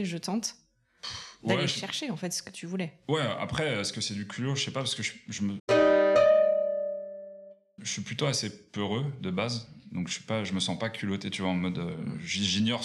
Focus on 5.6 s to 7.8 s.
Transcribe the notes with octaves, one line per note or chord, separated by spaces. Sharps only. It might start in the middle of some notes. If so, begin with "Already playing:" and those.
G3 D#4 D#5
D5 D#5